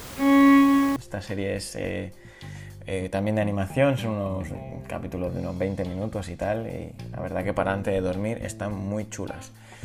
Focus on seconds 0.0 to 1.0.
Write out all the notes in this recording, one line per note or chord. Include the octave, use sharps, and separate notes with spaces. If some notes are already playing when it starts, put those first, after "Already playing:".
C#4